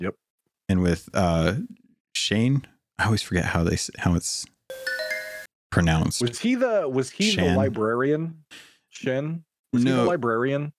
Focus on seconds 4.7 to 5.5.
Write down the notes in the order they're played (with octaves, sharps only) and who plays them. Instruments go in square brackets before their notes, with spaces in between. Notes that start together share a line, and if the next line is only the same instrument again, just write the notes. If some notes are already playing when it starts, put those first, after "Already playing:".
Already playing: [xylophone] C5
F#6 A6
D#5
G#6 C7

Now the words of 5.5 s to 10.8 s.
pronounced. Was he the was he Shan. the librarian? Shen? Was he No. the librarian?